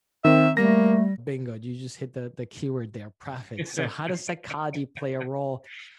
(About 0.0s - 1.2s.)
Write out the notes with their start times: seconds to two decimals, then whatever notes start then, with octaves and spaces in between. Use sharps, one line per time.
0.25 D#3 C4 E5
0.57 G3 A3 A#3 A#6